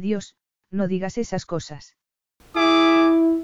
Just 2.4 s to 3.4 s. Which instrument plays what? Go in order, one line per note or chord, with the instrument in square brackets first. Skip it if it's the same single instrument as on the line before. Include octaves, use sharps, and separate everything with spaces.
[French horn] E4 [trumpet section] G#4 E5 D6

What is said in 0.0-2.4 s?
Dios, no digas esas cosas.